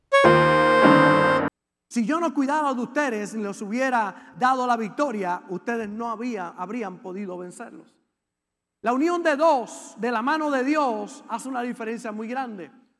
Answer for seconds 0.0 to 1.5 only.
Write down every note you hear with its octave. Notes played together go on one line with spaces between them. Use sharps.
C#5
D#2 D#3 A#3 F4 C5
G1 G2 D#3 A#3 C#4